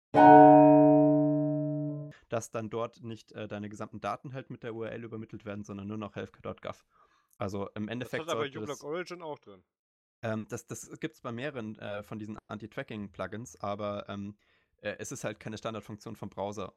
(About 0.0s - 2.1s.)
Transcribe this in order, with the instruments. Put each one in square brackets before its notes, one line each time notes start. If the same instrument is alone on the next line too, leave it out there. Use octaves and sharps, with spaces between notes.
[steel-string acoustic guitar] D3 D#5 F#5 G#5 A#5